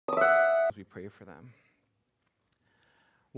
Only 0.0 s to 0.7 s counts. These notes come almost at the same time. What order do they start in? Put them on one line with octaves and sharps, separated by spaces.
D#6 D6 E5 F#5